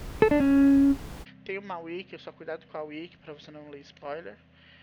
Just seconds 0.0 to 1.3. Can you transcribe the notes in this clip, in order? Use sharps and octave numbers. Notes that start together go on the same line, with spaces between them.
A4
D4
C#4